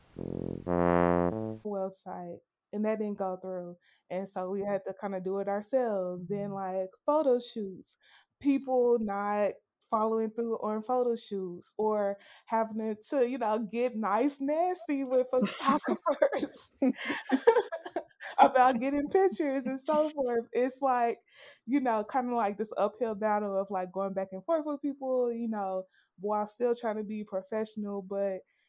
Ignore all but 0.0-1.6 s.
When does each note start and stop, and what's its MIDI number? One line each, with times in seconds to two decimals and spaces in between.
0.16 0.57 29
0.67 1.30 41
1.31 1.52 45